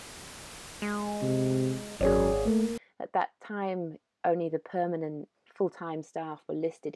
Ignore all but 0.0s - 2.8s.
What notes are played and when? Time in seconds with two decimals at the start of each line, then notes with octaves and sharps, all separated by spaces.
0.82 G#3
1.22 C3
2.01 G#1 F#2 G#4 C#5 D5
2.46 A3 A#3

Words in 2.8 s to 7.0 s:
at that time, only the permanent full time staff were listed